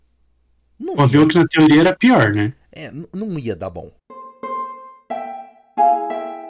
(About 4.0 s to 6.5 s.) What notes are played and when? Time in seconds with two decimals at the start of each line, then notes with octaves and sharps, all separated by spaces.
4.10 C5
4.43 C5
5.10 E5 G5
5.77 E4 G#4 F5 G#5
6.10 E5 G5